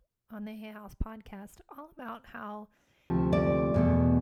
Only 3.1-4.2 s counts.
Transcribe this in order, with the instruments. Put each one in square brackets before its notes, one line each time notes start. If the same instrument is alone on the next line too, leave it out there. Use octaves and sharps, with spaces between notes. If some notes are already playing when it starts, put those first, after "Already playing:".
Already playing: [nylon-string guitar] D2 C3 F3 A3
D5
E2 B2 A3